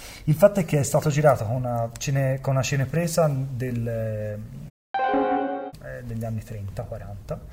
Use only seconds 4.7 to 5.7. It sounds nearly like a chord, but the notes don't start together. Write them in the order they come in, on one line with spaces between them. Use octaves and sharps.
G5 C5 F#5 G#4 C#4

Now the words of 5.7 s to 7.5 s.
degli anni 30-40,